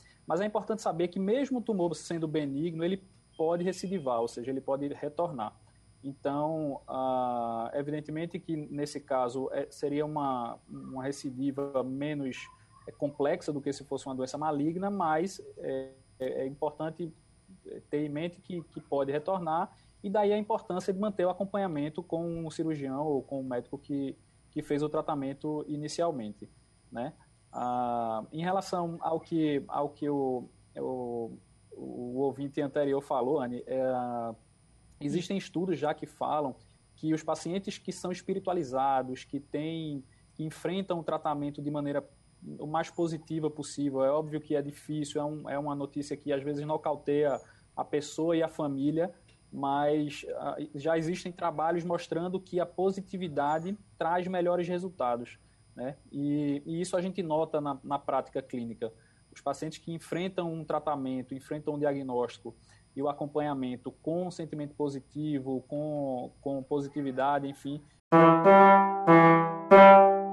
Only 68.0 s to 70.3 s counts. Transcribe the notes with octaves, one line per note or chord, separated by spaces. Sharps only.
E3
G3
E3
G3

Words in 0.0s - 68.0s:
Mas é importante saber que mesmo o tumor sendo benigno, ele pode recidivar, ou seja, ele pode retornar. Então, ah, evidentemente que nesse caso é, seria uma, uma recidiva menos é, complexa do que se fosse uma doença maligna, mas é, é, é importante ter em mente que, que pode retornar e daí a importância de manter o acompanhamento com o cirurgião ou com o médico que, que fez o tratamento inicialmente, né? Ah, em relação ao que, ao que o, o, o ouvinte anterior falou, Anne, é, existem estudos já que falam que os pacientes que são espiritualizados, que têm, que enfrentam o tratamento de maneira o mais positiva possível, é óbvio que é difícil, é, um, é uma notícia que às vezes nocauteia a pessoa e a família, mas uh, já existem trabalhos mostrando que a positividade traz melhores resultados. Né? E, e isso a gente nota na, na, prática clínica. Os pacientes que enfrentam um tratamento, enfrentam um diagnóstico e o acompanhamento com sentimento positivo, com, com positividade, enfim,